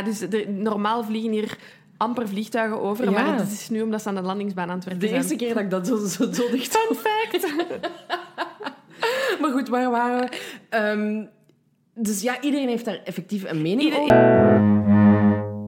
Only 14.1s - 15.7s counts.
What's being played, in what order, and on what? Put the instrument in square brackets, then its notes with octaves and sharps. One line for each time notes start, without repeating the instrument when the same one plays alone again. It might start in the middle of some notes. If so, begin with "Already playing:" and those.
Already playing: [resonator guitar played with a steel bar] B2 A3 E4
[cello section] G#2
G#2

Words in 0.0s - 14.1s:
Dus de, normaal vliegen hier amper vliegtuigen over, ja. maar het is nu omdat ze aan de landingsbaan aan het werken zijn. De eerste keer dat ik dat zo, zo, zo dicht... Fun fact! maar goed, waar waren we? Um, dus ja, iedereen heeft daar effectief een mening Ieder, over.